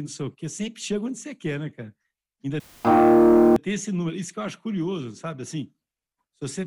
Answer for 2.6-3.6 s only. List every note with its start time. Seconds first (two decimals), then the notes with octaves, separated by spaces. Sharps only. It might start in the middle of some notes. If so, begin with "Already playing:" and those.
2.85 A#2 D#3